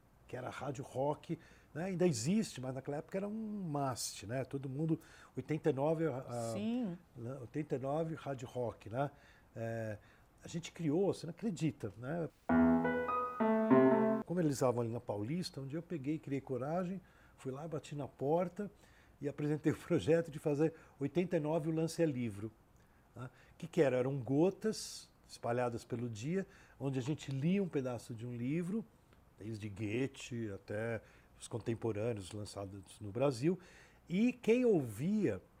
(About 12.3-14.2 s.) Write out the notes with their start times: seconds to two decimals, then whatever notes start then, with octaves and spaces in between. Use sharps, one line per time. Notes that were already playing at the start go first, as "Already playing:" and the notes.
12.49 E2
12.84 B4
13.08 D#6
13.40 A3
13.71 C3
13.91 A3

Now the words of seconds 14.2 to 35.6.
Como eles estavam ali na Paulista, um dia eu peguei, criei coragem, fui lá, bati na porta e apresentei o projeto de fazer 89 o lance é livro. O que, que era? Eram gotas espalhadas pelo dia, onde a gente lia um pedaço de um livro, desde Goethe até os contemporâneos lançados no Brasil, e quem ouvia